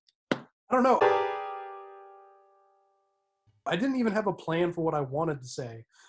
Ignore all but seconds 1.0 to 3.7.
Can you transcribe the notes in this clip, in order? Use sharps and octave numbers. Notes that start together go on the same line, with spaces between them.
G4 G#4 A#4 B4 D5 A5